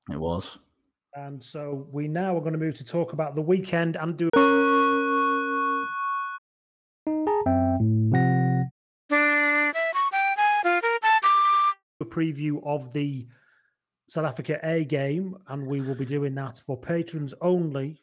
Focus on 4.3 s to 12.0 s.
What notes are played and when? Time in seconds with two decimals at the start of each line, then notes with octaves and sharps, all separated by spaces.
4.33 C#4 A#4 C#6 F#6
7.07 D#4
7.27 G#4 A5 A#5
7.46 F#2 C4 E5 G5
7.80 A2
8.12 C3 F3 F#5 A#6
9.10 D4
9.74 E5
9.94 C#6
10.12 G5
10.37 G#5
10.64 F4
10.82 A#4
11.03 A5
11.23 D6